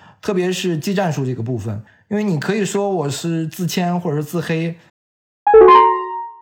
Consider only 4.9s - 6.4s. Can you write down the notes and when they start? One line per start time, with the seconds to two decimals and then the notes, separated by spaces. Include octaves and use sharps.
5.47 G#5
5.54 A4
5.61 F#4
5.68 C6
5.75 A#5